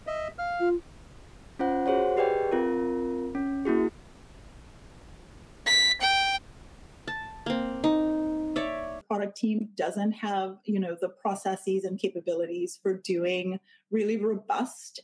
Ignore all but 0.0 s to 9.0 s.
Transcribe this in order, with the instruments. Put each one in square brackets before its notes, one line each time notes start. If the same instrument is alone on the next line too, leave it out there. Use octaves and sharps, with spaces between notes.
[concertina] D#5 E5
F5 F6
[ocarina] F4
[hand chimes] C#4 F4 C5 F#5
F#4 G#4 C5 C#5 F#5
G4 G#4 B4 D5 D#5 G5
C4 F4 A#4
C#4
A#3 E4 F#4 G#4
[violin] B6
G5
[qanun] A5
A#3 C4
D#4
C#5 D5 E5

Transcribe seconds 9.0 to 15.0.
product team doesn't have, you know, the processes and capabilities for doing really robust